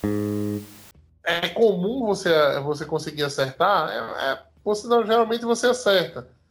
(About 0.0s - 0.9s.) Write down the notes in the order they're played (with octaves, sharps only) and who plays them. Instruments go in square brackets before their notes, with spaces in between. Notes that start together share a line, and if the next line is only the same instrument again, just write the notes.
[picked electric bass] G#2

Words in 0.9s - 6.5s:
é comum você, você conseguir acertar. É, é- você não, geralmente você acerta.